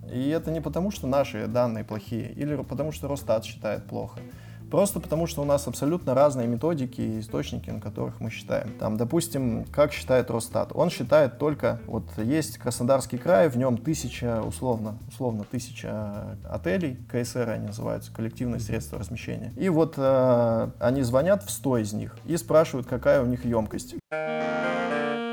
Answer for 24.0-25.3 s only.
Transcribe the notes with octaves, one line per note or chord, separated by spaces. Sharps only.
D#3
A#3
F2
F3
D3